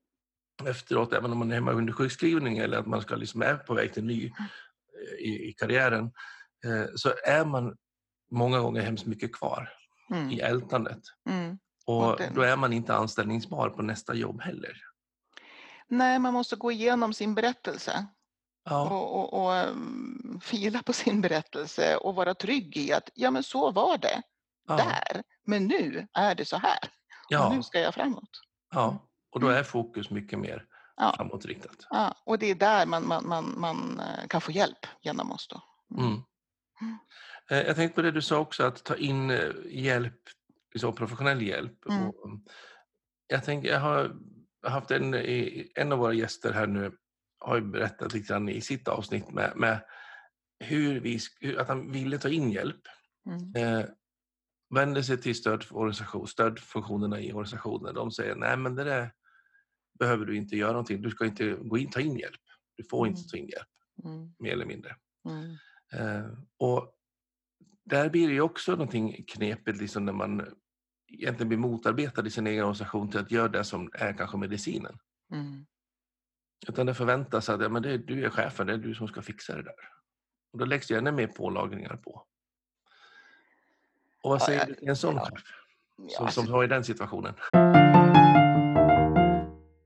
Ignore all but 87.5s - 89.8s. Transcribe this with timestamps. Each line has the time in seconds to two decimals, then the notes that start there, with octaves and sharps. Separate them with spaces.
87.53 F3 E5
87.74 D3 F5
87.94 F3 A5
88.14 D3 G#5
88.35 D3 F5
88.55 D3
88.75 D#2 E5
88.89 F5
88.96 D#2
89.16 F3 F5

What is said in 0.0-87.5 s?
efteråt, även om man är hemma under sjukskrivning eller att man ska liksom är på väg till ny eh, i, i karriären, eh, så är man många gånger hemskt mycket kvar mm, i ältandet. mm. Och Och då är man inte anställningsbar på nästa jobb heller. Nej, man måste gå igenom sin berättelse Ja, och, och, och um, fila på sin berättelse och vara trygg i att ja, men så var det ja, där, men nu är det så här och ja, nu ska jag framåt. ja. Och då är fokus mycket mer Ja. framåtriktat. Ja, och det är där man, man, man, man eh, kan få hjälp genom oss då. Mm. Eh, Jag tänkte på det du sa också, att ta in eh, hjälp, så professionell hjälp. Mm. Och, mm, jag, tänker, jag har haft en, en av våra gäster här nu har ju berättat lite grann i sitt avsnitt med, med hur vi, att han ville ta in hjälp. Mm. Eh, vänder sig till stödorganisation, stödfunktionerna i organisationen. De säger nej men det där behöver du inte göra någonting. Du ska inte gå in, ta in hjälp. Du får Mm. inte ta in hjälp, Mm. mer eller mindre. Mm. Eh, och där blir det ju också någonting knepigt liksom när man egentligen blir motarbetad i sin egen organisation till att göra det som är kanske medicinen. Utan det förväntas att ja, men det är, du är chefen, det är du som ska fixa det där. Och då läggs det ännu mer pålagringar på. Och vad Ja, säger jag- du till en sån ja. chef Ja, som, alltså, som har i den situationen?